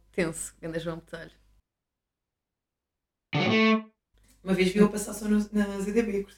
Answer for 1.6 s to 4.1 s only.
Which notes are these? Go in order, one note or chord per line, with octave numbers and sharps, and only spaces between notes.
D3
F#3
A2
A3